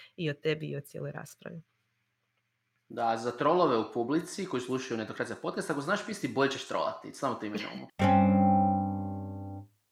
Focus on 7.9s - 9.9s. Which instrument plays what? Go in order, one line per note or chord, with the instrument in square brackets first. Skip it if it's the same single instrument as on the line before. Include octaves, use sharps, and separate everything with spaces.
[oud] G2 C4 C#4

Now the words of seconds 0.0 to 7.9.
i o tebi i o cijeloj raspravi. Da, za trolove u publici koji slušaju netokracija podcast, ako znaš pisati, bolje ćeš trolati. Samo to ime